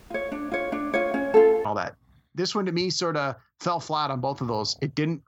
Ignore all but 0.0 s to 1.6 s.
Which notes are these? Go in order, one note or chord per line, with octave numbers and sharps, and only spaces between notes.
F4 C#5
D4
F4 C#5
D4
F4 C#5
C#4
F4 A4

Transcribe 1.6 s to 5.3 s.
all that. This one to me sort of fell flat on both of those. It didn't,